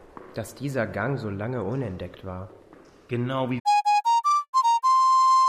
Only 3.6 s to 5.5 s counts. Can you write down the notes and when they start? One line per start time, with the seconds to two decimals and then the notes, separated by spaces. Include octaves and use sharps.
3.66 G#5
3.85 G#5
4.05 A#5
4.24 D6
4.54 C6
4.63 A#5
4.83 C6